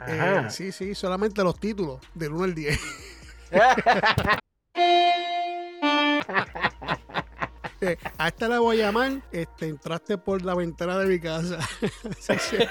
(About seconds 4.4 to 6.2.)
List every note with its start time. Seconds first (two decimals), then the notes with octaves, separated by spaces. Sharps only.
4.76 F4
5.83 D4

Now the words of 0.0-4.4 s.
Eh, sí, sí, solamente los títulos, del 1 al 10.